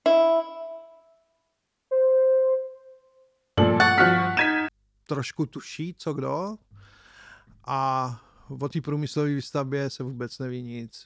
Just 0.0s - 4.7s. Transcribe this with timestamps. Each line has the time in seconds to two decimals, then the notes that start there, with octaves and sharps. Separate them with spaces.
0.06 E4
1.91 C5
3.57 G2 A#2 F3 A4 D5 F#7
3.80 F#5 C#6 A6
3.98 F3 F#4 F6 F#6 B6
4.37 D#4 G6 G#6 B6 D#7 E7